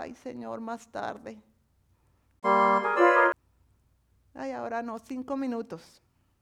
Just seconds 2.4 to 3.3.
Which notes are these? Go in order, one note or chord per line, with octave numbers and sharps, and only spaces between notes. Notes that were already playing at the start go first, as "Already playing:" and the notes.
G3 A#3 C6
G#4 A#4 G#5
F4 B4 C#5 D5 C6 E6
A#4 D#5